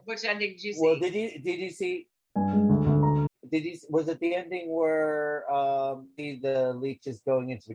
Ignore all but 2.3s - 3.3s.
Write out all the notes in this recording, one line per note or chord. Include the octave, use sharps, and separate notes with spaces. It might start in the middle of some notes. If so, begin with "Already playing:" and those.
G2 G#5
G#3
D2
D2
A#5